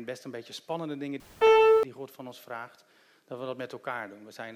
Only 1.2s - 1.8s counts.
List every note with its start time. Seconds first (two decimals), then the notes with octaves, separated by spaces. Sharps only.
1.42 A4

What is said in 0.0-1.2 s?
best een beetje spannende dingen